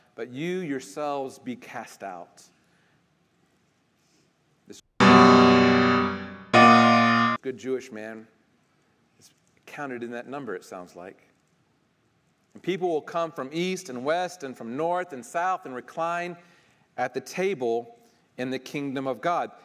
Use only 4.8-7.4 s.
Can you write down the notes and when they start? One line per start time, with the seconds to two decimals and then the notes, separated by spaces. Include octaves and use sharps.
5.00 F#2 B2 G3
6.53 A#2 F4 D#5 F#5 D6 D#7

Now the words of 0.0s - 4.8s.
but you yourselves be cast out. This